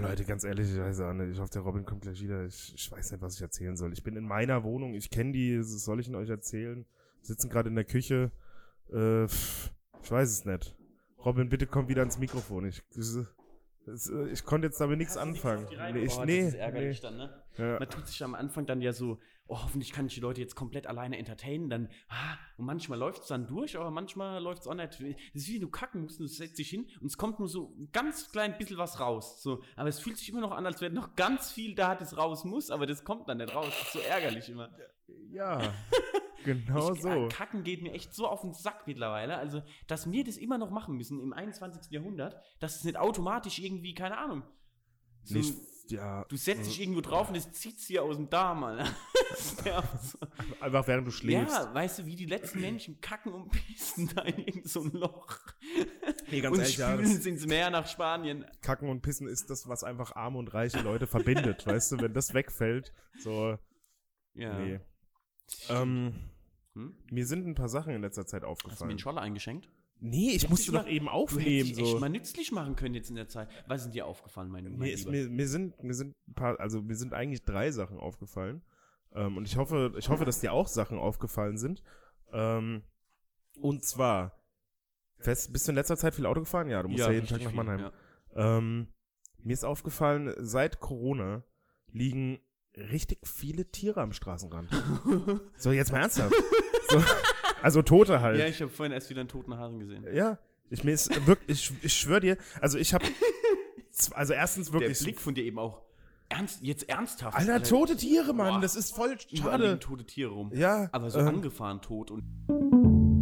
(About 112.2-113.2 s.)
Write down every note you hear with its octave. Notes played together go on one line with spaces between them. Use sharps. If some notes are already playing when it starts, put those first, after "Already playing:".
Already playing: A1
D4
C#4
B3
F#1 E2 C#3 A3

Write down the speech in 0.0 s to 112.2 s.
Leute, ganz ehrlich, ich weiß auch nicht. Ich hoffe, der Robin kommt gleich wieder. Ich, ich weiß nicht, was ich erzählen soll. Ich bin in meiner Wohnung. Ich kenne die. Was soll ich denn euch erzählen? Wir sitzen gerade in der Küche. Äh, ich weiß es nicht. Robin, bitte komm wieder ans Mikrofon. Ich, ich, ich konnte jetzt damit nichts anfangen. Nee, ich, oh, nee, das ist ärgerlich nee. dann, ne? Ja. Man tut sich am Anfang dann ja so, oh, hoffentlich kann ich die Leute jetzt komplett alleine entertainen. Dann, ah, und manchmal läuft es dann durch, aber manchmal läuft es auch nicht. Das ist wie du kacken musst und du setzt dich hin und es kommt nur so ein ganz klein bisschen was raus. So, aber es fühlt sich immer noch an, als wäre noch ganz viel da, das raus muss, aber das kommt dann nicht raus. Das ist so ärgerlich immer. Ja, genau ich, so. äh, Kacken geht mir echt so auf den Sack mittlerweile. Also, dass wir das immer noch machen müssen im 21. Jahrhundert, dass es nicht automatisch irgendwie, keine Ahnung. So, Nicht, ja, Du setzt dich irgendwo drauf und es zieht dir aus dem Darm, Alter. ja, so. einfach während du schläfst. ja, weißt du, wie die letzten Menschen kacken und pissen da in irgend so ein Loch. Nee, ganz und ehrlich, ja, spülen es ins Meer nach Spanien. Kacken und Pissen ist das, was einfach arme und reiche Leute verbindet, weißt du? Wenn das wegfällt, so, Ja. nee. Ähm, Hm? Mir sind ein paar Sachen in letzter Zeit Hast du mir aufgefallen. einen Scholler eingeschenkt? Nee, ich Hättest musste du doch eben Du aufnehmen. hättest dich echt So. mal nützlich machen können jetzt in der Zeit. Was ist dir aufgefallen, mein, mein Mir, ist, mir, mir sind, mir sind ein paar, also mir sind eigentlich drei Sachen aufgefallen. Ähm, und ich hoffe, ich hoffe, dass dir auch Sachen aufgefallen sind. Ähm, und zwar, fest, bist du in letzter Zeit viel Auto gefahren? Ja, du musst ja, jeden Tag nach viel, Mannheim. Ähm, mir ist aufgefallen, seit Corona liegen richtig viele Tiere am Straßenrand. so, jetzt mal ernsthaft. So, also Tote halt. Ja, ich habe vorhin erst wieder einen toten Hasen gesehen. Ja, ich mir ist wirklich, ich, ich schwöre dir, also ich habe, also erstens wirklich, Der Blick von dir eben auch. Ernst, jetzt ernsthaft. Alter, tote Tiere, Mann, Boah. das ist voll schade. tote Tiere rum. Ja, Aber so ähm, angefahren tot und